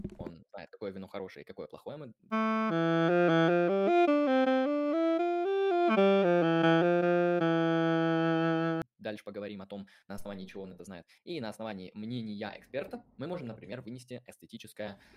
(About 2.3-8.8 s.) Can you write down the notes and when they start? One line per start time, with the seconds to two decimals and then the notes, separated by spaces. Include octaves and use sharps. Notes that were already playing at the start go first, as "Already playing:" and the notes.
2.31 A3
2.70 E3
3.09 F3
3.29 E3
3.49 F3
3.69 G3
3.88 F4
4.07 D4
4.27 C4
4.46 C4
4.66 D4
4.93 E4
5.19 F4
5.45 G4
5.70 F4
5.89 A3
5.97 G3
6.23 F3
6.42 E3
6.63 E3
6.82 F3
7.02 F3
7.41 E3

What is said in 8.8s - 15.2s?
дальше поговорим о том, на основании чего он это знает. И на основании мнения эксперта мы можем, например, вынести эстетическое